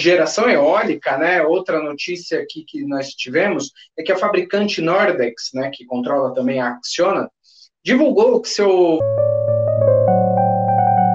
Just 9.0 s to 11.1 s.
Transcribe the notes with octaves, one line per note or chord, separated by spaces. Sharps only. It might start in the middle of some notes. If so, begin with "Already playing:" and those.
Already playing: A2 C#5
A2 D5
A2 D5
D#5
A2 C#5
C5
F#3 F#5
A2 G5
A2 G5
F#5
G5
F#3 F#5